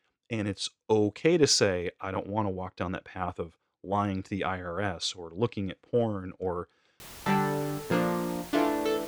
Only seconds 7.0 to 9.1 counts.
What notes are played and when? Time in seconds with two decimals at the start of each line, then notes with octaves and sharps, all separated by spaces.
7.26 D3 G3 D4 A4
7.90 A#2 F3 A#3 D4
8.53 E3 A3 D4 F4
8.85 A4